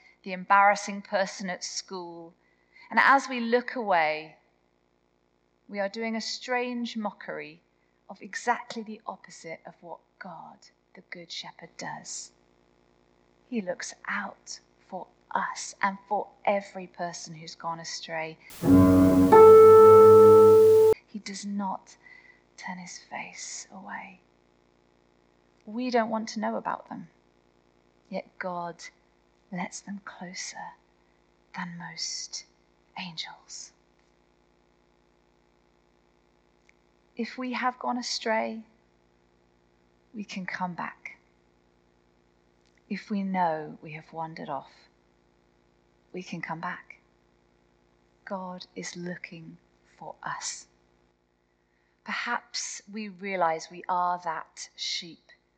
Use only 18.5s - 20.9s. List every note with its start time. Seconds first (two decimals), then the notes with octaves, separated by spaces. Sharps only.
18.62 G#1 F#2
19.32 G#2 A4